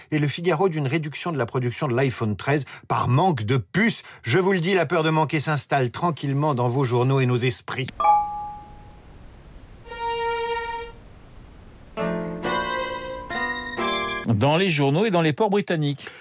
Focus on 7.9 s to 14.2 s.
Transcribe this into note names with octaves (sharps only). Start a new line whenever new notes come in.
G#5 D6
A#4
F3 A3 D4 D#4
A#2 D4 F#4 C5 B5
B3 F4 A#6
A#2 G3 E5 C6 D6 G#6